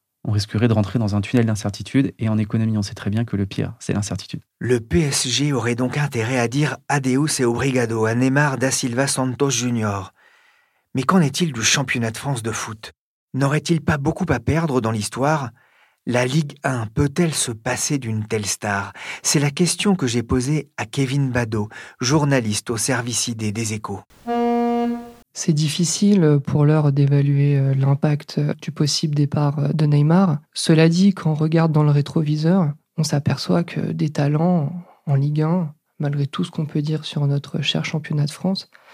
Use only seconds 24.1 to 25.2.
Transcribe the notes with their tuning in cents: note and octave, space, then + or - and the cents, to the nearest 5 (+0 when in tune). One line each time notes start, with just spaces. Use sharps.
A#3 +30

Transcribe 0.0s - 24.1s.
on risquerait de rentrer dans un tunnel d'incertitude. Et en économie, on sait très bien que le pire, c'est l'incertitude. Le PSG aurait donc intérêt à dire Adeus et obrigado à Neymar da Silva Santos Junior. Mais qu'en est-il du championnat de France de foot? N'aurait-il pas beaucoup à perdre dans l'histoire? La Ligue 1 peut-elle se passer d'une telle star? C'est la question que j'ai posée à Kevin Badeau, journaliste au service idée des échos.